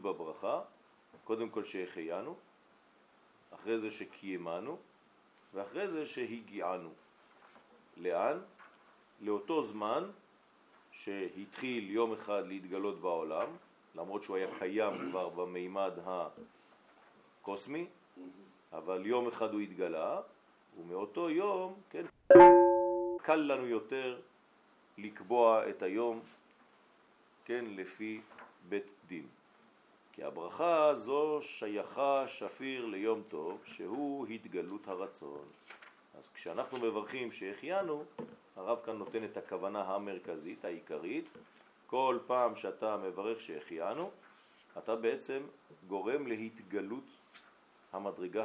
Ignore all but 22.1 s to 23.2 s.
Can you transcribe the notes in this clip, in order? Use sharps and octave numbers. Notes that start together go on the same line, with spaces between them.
F4 C#5 A5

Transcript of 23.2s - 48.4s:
קל לנו יותר לקבוע את היום, כן, לפי בית דין. כי הברכה הזו שייכה שפיר ליום טוב, שהוא התגלות הרצון. אז כשאנחנו מברכים שהחיינו, הרב כאן נותן את הכוונה המרכזית, העיקרית. כל פעם שאתה מברך שהחיינו, אתה בעצם גורם להתגלות המדרגה